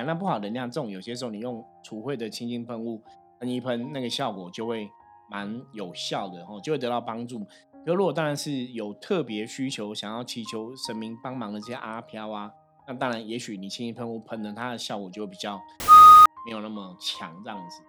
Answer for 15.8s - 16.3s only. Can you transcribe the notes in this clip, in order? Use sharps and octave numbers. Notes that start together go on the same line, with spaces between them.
D#6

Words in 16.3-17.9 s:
没有那么强这样子。